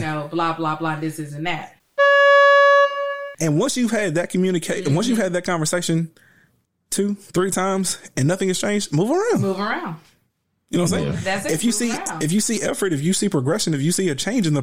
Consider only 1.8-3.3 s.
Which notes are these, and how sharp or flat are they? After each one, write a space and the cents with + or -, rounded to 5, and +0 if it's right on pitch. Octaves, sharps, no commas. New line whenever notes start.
C#5 +30